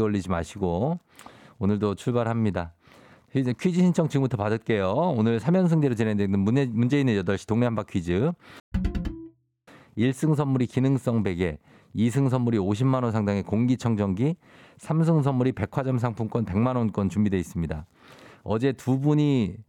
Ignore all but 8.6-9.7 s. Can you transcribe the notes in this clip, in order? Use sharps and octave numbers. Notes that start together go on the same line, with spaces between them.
F#3
F4
F3
E4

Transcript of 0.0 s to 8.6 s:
걸리지 마시고, 오늘도 출발합니다. 이제 퀴즈 신청 지금부터 받을게요. 오늘 3연승대로 진행되는 있는 8시 동네 한바 퀴즈.